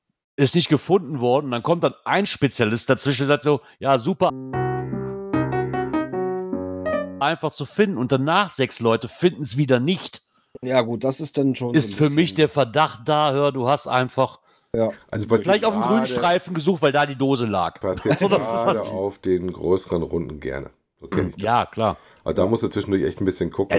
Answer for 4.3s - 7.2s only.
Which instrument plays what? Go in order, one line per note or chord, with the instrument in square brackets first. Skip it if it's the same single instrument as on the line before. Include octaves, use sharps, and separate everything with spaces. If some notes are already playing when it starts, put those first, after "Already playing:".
Already playing: [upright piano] C3
C2 F#4
G3
C2 D#4
F#4
C3 F#4
D#4
F#3 F#4
F#2
D#5
F#2 D5